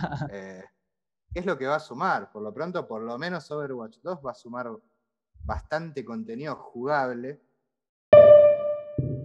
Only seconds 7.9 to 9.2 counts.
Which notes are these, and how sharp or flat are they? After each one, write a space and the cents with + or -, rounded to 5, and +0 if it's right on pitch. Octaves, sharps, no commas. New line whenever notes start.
D5 +15